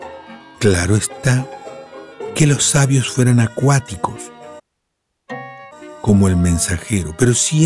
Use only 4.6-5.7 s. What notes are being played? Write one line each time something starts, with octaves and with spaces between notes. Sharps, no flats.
C3 B3 C5 C#5 G5 A#6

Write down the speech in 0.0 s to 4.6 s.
claro está, que los sabios fueran acuáticos,